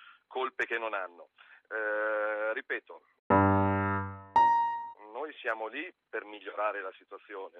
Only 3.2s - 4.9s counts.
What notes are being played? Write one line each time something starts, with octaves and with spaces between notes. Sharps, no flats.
G2
A#5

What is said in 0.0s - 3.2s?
colpe che non hanno. Eh, ripeto,